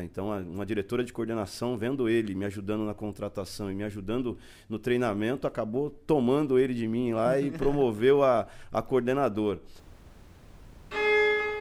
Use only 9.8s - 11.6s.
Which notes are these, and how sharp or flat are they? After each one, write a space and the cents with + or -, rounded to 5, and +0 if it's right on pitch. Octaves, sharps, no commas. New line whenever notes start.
D4 +5 G#4 +25